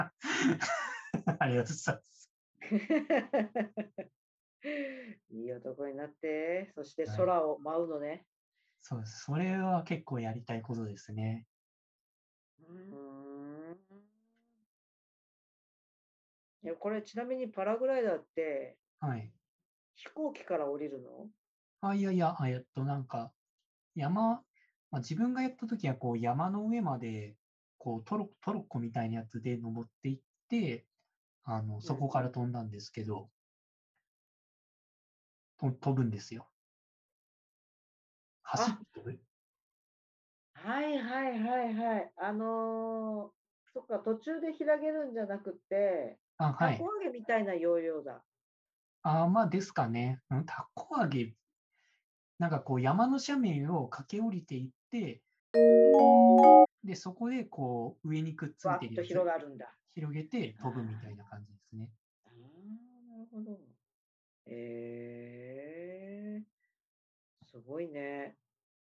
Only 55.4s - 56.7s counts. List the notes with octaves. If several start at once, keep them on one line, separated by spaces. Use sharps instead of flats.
A#3 A#4 D#5
F#4
C#4
G#5
A#3 C#5 F#5
A#3
F#4
G#5
D#4 C#5 F#5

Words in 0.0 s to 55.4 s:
ありがとうございます。いい男になって、そして空を舞うのね、はい。そうです。それは結構やりたいことですね。うんいやこれちなみにパラグライダーって、はい、飛行機から降りるの？あいやいや、えっとなんか山、まあ、自分がやった時はこう山の上までこうトロトロッコみたいなやつで登っていって、あのそこから飛んだんですけど、うん、飛ぶんですよ。走って飛ぶはいはいはいはい。あのー、そっか、途中で開けるんじゃなくて、あ、はたこ揚げみたいな要領だ。あまあですかね。たこ揚げ、なんかこう山の斜面を駆け下りていって、